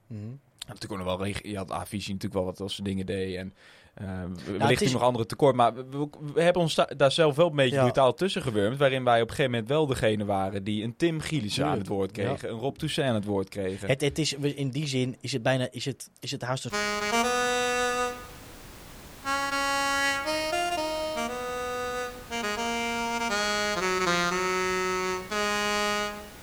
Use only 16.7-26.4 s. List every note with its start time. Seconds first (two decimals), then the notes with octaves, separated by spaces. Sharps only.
16.73 G#3
17.01 G#3
17.12 A#3
17.24 B3
19.26 C#4
19.52 C#4
20.26 D#4
20.52 F4
20.71 F4
20.77 D#4
21.16 A#3
21.28 B3
22.29 A#3
22.43 G#3
22.57 A#3
23.20 A#3
23.30 G#3
23.76 F3
23.81 F#3
24.00 F#3
24.06 F3
24.31 F#3
25.32 G#3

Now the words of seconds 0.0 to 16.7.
En natuurlijk ook nog wel, je had A-visie natuurlijk wel wat als ze dingen deed. En het wellicht is- nog andere tekort. Maar we, we- we hebben ons da- daar zelf wel een beetje Ja. brutaal tussen gewurmd. Waarin wij op een gegeven moment wel degene waren die een Tim Gielissen aan het woord Ja. kregen. Een Rob Toussaint aan het woord kregen. Het, het is, in die zin is het bijna is het, is het haast een